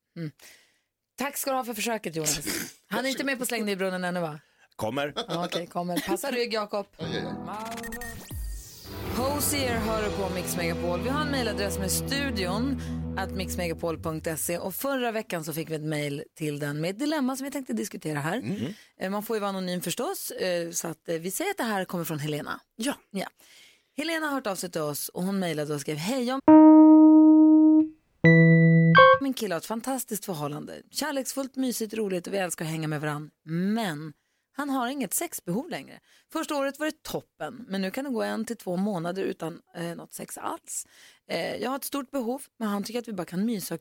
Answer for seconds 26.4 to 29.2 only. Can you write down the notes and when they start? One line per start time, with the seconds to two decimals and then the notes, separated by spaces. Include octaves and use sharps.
26.48 D#4
28.24 E3 B6
28.95 C5 C#6 G6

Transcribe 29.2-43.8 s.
min kille har ett fantastiskt förhållande. Kärleksfullt, mysigt, roligt och vi älskar att hänga med varandra. Men han har inget sexbehov längre. Första året var det toppen, men nu kan det gå en till två månader utan eh, något sex alls. Eh, jag har ett stort behov, men han tycker att vi bara kan mysa och